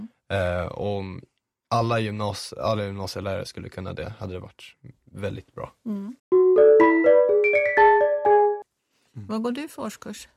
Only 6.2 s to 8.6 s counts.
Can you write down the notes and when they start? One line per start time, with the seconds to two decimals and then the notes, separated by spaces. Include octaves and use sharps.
6.32 F#4
6.56 A4 D5
6.80 E4 B5 B6
7.04 B4 D5
7.29 G#4
7.44 D7
7.53 D5 C#7
7.66 B6
7.77 G#4 A5 A6
8.01 D5
8.25 G#4 G#5 G#6